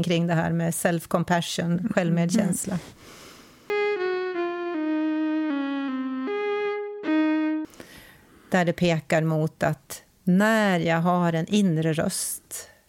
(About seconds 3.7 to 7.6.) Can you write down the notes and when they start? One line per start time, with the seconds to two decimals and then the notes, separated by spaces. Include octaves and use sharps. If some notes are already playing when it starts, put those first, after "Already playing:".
Already playing: G#4
3.98 F#4
4.36 F4
4.74 D#4
5.51 C#4
5.88 C4
6.28 G#4
7.04 D#4